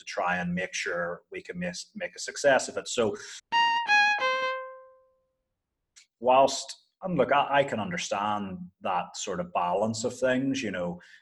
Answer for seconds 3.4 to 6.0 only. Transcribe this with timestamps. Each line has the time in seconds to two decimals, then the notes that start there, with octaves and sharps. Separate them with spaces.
3.53 A#5
3.87 G#5
4.21 C5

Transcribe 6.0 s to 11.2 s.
whilst, and look, I, I can understand that sort of balance of things, you know,